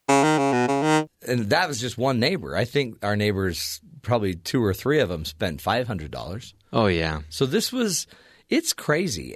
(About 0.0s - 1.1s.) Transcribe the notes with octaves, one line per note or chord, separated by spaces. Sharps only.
C#3
D#3
C#3
B2
C#3
D#3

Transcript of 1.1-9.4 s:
and that was just one neighbor. I think our neighbors probably two or three of them spent five hundred dollars. Oh yeah. So this was it's crazy.